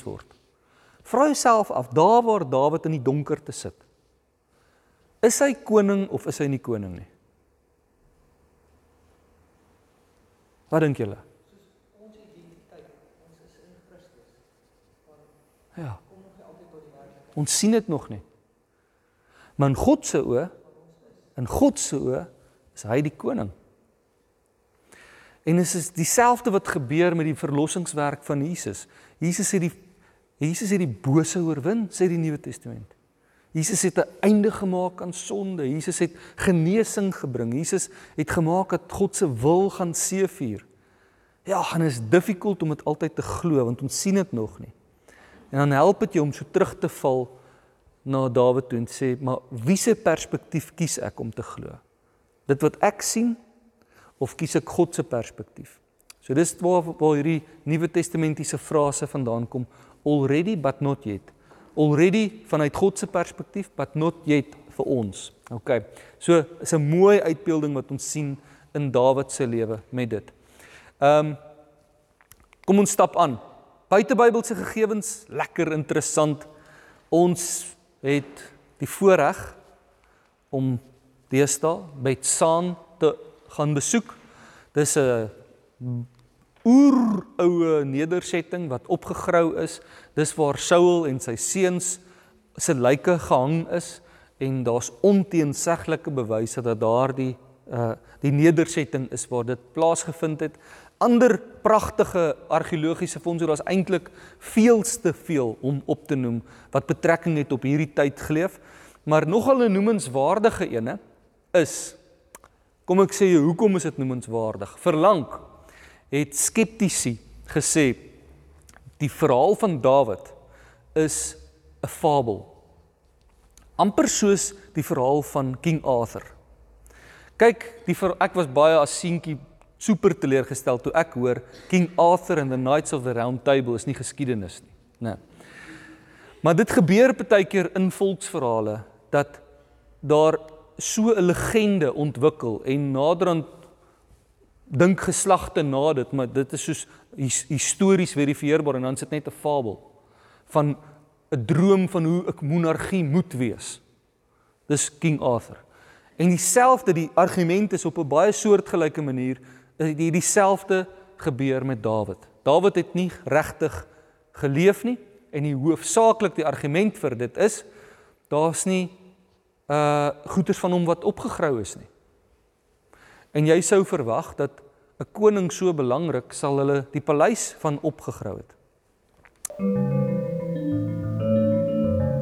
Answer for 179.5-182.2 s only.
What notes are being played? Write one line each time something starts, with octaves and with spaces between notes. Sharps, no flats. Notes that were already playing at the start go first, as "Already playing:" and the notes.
Already playing: D5
G3 B4
C#3
G3 C5
E3
E3
E3
D4
A2
E3
A2
A3 C#5
D4
E3
A3
F#2 C5
C#3 D5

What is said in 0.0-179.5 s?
word. Vra jouself af, daar waar Dawid in die donker te sit. Is hy koning of is hy nie koning nie? Wat dink julle? Ons identiteit, ons is in Christus. Ja. Ons sien dit nog nie. Maar in God se oë, in God se oë is hy die koning. En dit is dieselfde wat gebeur met die verlossingswerk van Jesus. Jesus het die Jesus het die bose oorwin, sê die Nuwe Testament. Jesus het 'n einde gemaak aan sonde. Jesus het genesing gebring. Jesus het gemaak dat God se wil gaan seëvier. Ja, en is difficult om dit altyd te glo want ons sien dit nog nie. En dan help dit jou om so terug te val na Dawid toe en sê, maar wie se perspektief kies ek om te glo? Dit wat ek sien of kies ek God se perspektief? So dis waar waar hierdie Nuwe Testamentiese frase vandaan kom, already but not yet. Already vanuit God se perspektief, but not yet vir ons. OK. So is 'n mooi uitbeelding wat ons sien in Dawid se lewe met dit. Ehm um, kom ons stap aan. Buitebybelse gegevens, lekker interessant. Ons het die voorreg om deesdae Betsaan te gaan besoek. Dis 'n oeroue nedersetting wat opgegrou is. Dis waar Saul en sy seuns se lyke gehang is en daar's onteenseglike bewyse dat daardie uh die nedersetting is waar dit plaasgevind het. Ander pragtige argeologiese fondse, daar's eintlik veelste veel om op te noem wat betrekking het op hierdie tyd geleef, maar nogal 'n noemenswaardige ene is kom ek sê jy hoekom is dit noemenswaardig? Verlang het skeptici gesê die verhaal van Dawid is 'n fabel. amper soos die verhaal van King Arthur. Kyk, die ver, ek was baie as seentjie super teleurgestel toe ek hoor King Arthur and the Knights of the Round Table is nie geskiedenis nie. Nee. Maar dit gebeur baie keer in volksverhale dat daar so 'n legende ontwikkel en naderhand dink geslagte na dit, maar dit is soos his, histories verifieerbaar en dan sit net 'n fabel van 'n droom van hoe 'n monargie moet wees. Dis King Arthur. En dieselfde die argument is op 'n baie soortgelyke manier die dieselfde gebeur met Dawid. Dawid het nie regtig geleef nie en die hoofsaaklik die argument vir dit is daar's nie uh goeders van hom wat opgegrou is nie. En jy sou verwag dat 'n koning so belangrik sal hulle die paleis van opgegrou het.